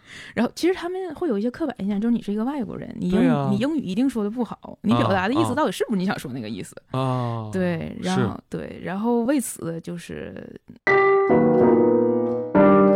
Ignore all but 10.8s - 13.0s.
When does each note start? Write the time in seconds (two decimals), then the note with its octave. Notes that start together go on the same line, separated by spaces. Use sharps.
10.87 G4 B6
11.29 D#3 F#3 A#3 F#4 B4
11.61 A#2 B3 D#4
12.54 D#3 G3 D4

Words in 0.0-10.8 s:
然后其实他们会有一些刻板印象，就是你是一个外国人，你英语、你英语一定说的不好，你表达的意啊思到底是不是你想说那个意思？啊，对，然后对，然后为此就是